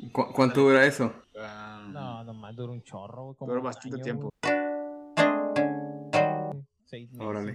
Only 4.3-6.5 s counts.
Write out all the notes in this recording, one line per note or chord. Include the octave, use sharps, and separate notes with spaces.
D4 F#4 B4
G#3 A3 C4 D4 G#4 D#5
D3 C#4
D#3 F#3 G3 F#4 C5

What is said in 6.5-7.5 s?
güey. Seis meses, Órale.